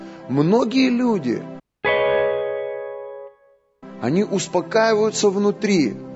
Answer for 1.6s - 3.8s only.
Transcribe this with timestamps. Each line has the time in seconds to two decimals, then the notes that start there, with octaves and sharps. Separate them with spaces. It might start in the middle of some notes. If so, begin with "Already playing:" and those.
1.85 G#4 B4 C#5 D#5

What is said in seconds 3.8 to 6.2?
они успокаиваются внутри,